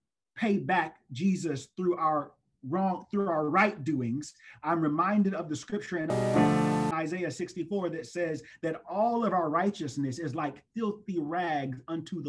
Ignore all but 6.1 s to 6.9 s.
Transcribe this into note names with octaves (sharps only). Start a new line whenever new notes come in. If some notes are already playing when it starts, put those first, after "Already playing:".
Already playing: B2 G3 D#4 G#4
D3 F3 A3 D4